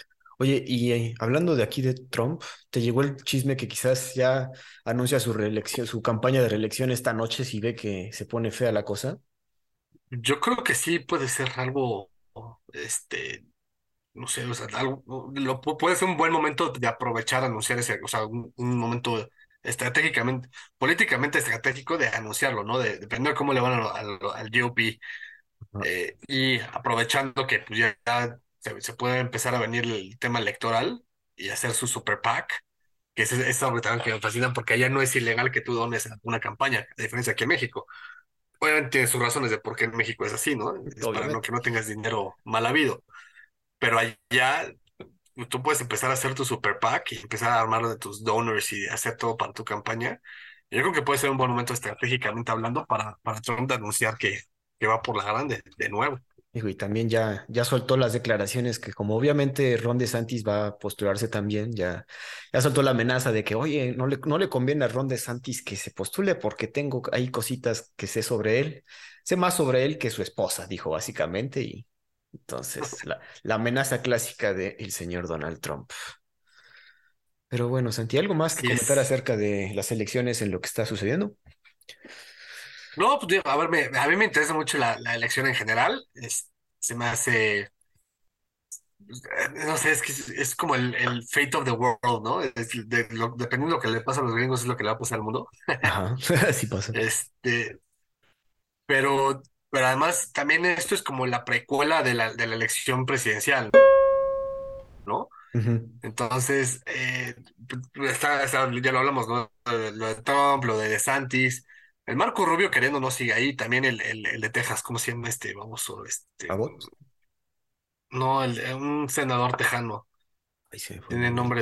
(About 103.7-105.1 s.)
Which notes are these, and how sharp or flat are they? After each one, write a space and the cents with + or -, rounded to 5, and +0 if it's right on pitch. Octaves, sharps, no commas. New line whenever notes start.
C#5 -40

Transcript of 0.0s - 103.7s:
Oye, y eh, hablando de aquí de Trump, ¿te llegó el chisme que quizás ya anuncia su reelección, su campaña de reelección esta noche si ve que se pone fea la cosa? Yo creo que sí puede ser algo, este, no sé, o sea, algo, lo, pu- puede ser un buen momento de aprovechar, anunciar ese, o sea, un, un momento estratégicamente, políticamente estratégico de anunciarlo, ¿no? De, depender cómo le van al, al, al GOP. Eh, y aprovechando que pues, ya se, se puede empezar a venir el tema electoral y hacer su super PAC, que es, es algo también que me fascina porque allá no es ilegal que tú dones a una campaña, a diferencia aquí en México. Obviamente tiene sus razones de por qué en México es así, ¿no? Es para no, que no tengas dinero mal habido. Pero allá tú puedes empezar a hacer tu super PAC y empezar a armar de tus donors y hacer todo para tu campaña. Yo creo que puede ser un buen momento estratégicamente hablando para, para Trump de anunciar que, que va por la grande de nuevo. Digo, y también ya, ya soltó las declaraciones que como obviamente Ron DeSantis va a postularse también, ya, ya soltó la amenaza de que, oye, no le, no le conviene a Ron DeSantis que se postule porque tengo ahí cositas que sé sobre él. Sé más sobre él que su esposa, dijo básicamente, y entonces la, la amenaza clásica del señor Donald Trump. Pero bueno, Santi, ¿algo más que comentar es. acerca de las elecciones en lo que está sucediendo? No, pues digo, a ver, me- a mí me interesa mucho la, la elección en general. Es- se me hace, eh, no sé, es que es, es como el, el fate of the world, ¿no? Es de lo- dependiendo de lo que le pasa a los gringos, es lo que le va a pasar al mundo. Ajá, así pasa. Este, pero, pero además también esto es como la precuela de la, de la elección presidencial,